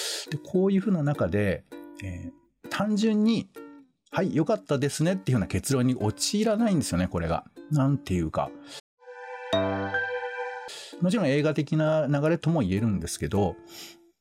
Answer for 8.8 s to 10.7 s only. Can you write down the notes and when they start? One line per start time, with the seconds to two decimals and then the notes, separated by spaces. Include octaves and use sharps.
8.97 B4 G5 A5
9.53 G2 E5
9.94 G6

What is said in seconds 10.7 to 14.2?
もちろん映画的な流れとも言えるんですけど、